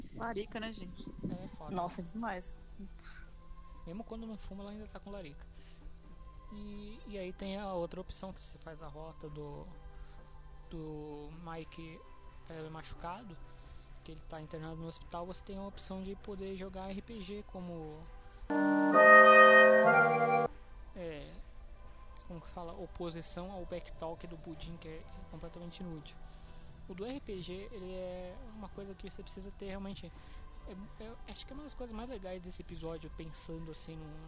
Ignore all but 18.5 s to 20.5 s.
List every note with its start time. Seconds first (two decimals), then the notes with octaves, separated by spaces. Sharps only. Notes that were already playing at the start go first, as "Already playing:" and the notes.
Already playing: D#3 G3 D4
18.92 C3 F3 A3 D#5
19.84 G2 D#3 A#3 F5
19.92 G5
20.01 F5
20.09 G5
20.18 F5
20.27 G5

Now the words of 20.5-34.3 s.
é, como que fala, oposição ao backtalk do Budin, que é completamente inútil. O do RPG, ele é uma coisa que você precisa ter realmente é- é- acho que é uma das coisas mais legais desse episódio, pensando assim num-